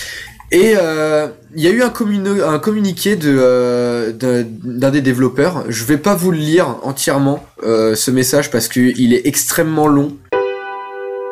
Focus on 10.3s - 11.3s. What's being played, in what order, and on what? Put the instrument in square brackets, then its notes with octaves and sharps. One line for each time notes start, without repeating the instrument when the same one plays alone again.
[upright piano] G4 B4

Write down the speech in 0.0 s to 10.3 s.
Et euh, il y a eu un, un communiqué de euh, d'un des développeurs. Je vais pas vous le lire entièrement euh, ce message parce qu'il est extrêmement long.